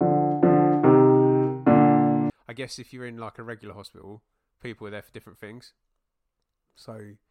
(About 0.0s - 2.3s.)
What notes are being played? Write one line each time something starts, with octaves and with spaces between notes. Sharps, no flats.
D3 F3
D3 F3
C3 D#3
A#2 D3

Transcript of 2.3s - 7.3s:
I guess, if you're in like a regular hospital, people are there for different things. So